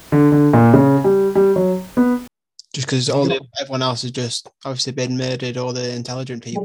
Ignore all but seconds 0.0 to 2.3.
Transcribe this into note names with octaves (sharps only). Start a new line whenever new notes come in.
D3
D3
A#2
C#3
G3
G3
F#3
B3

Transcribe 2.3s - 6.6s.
Just because all the, everyone else has just obviously been murdered, all the intelligent people.